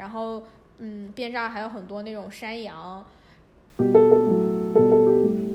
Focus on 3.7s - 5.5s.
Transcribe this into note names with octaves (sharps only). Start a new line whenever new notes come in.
B2 G3 G4
A4
A4
A2 F#3
B2 G3 A4
A4
G4
A2 G3